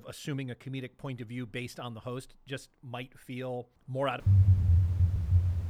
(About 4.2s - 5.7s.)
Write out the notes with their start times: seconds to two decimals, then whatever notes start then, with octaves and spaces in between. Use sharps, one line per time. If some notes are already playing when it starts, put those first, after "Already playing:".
4.26 G2
4.36 F#2
4.48 G2
4.57 F2
4.68 E2
4.99 F2
5.16 E2
5.31 F2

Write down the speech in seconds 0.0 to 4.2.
assuming a comedic point of view based on the host just might feel more out